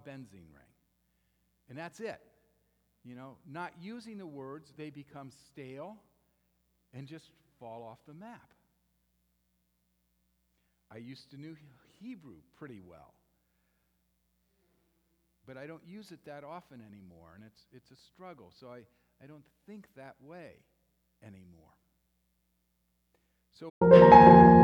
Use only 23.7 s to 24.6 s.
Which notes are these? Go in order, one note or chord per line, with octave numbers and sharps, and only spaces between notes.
F3 A#4
C5
D#2
A#5
D#2 G#5
F3 G#5